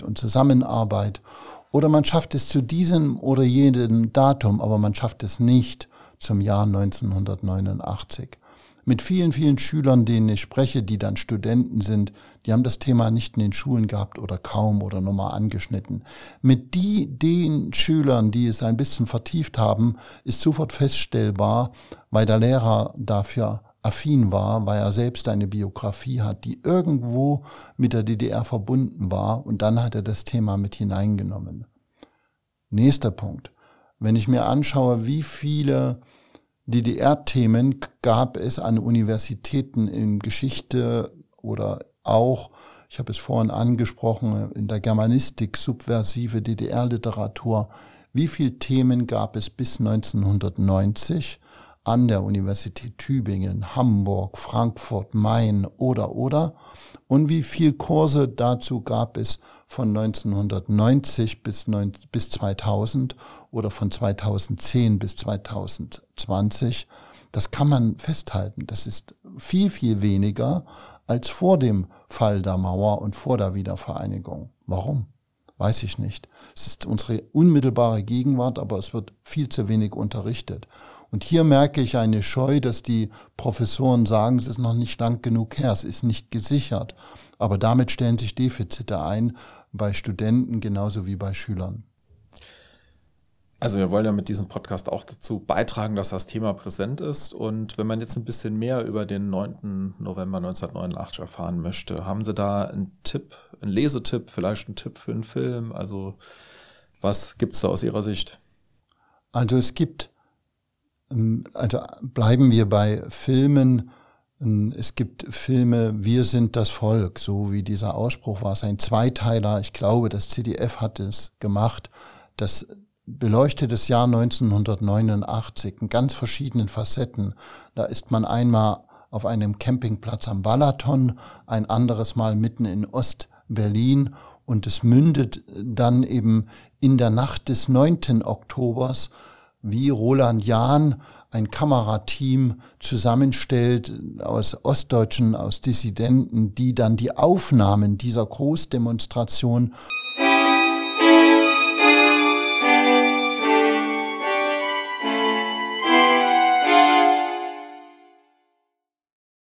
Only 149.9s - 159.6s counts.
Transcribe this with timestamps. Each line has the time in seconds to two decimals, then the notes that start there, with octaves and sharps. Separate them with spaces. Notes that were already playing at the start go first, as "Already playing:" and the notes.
Already playing: D#6
150.18 C#4 E4 G4
150.99 C#4 E4 A4
151.38 D#6
151.79 D4 F4 G#4 D#6
152.20 D6
152.61 B3 D4 G4
153.41 A3 D4 G4 C#6
154.21 D4 G4
154.62 B5
155.02 A3 C#4 F4 A4 B5
155.83 B3 E4 G4 C6
156.23 F#5
156.64 D4 F4 G#4